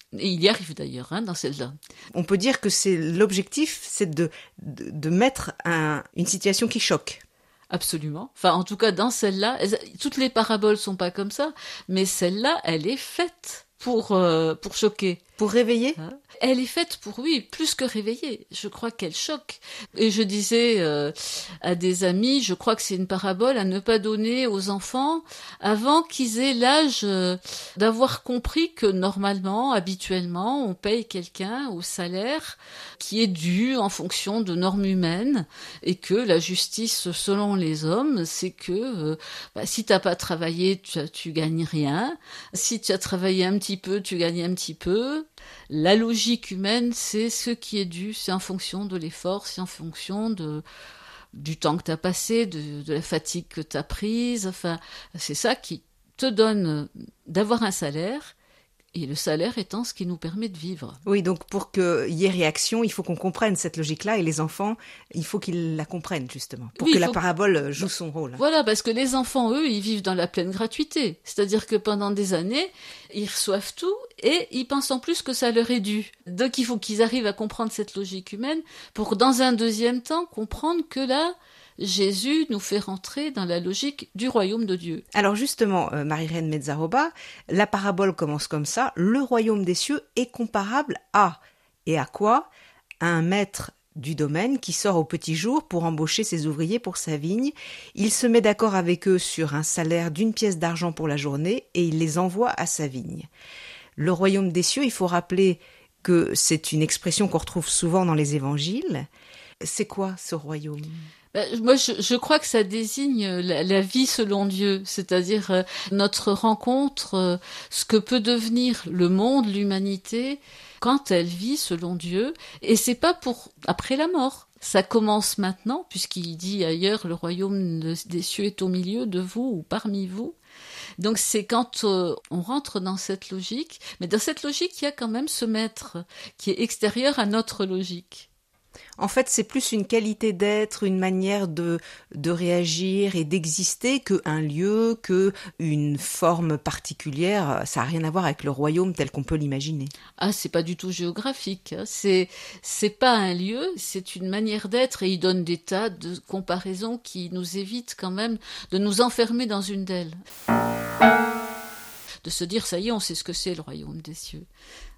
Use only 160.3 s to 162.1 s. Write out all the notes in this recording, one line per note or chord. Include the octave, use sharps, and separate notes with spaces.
A#1
A3 A#3 E5 F#5 G#5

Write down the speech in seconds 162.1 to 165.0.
de se dire ça y est, on sait ce que c'est le royaume des cieux.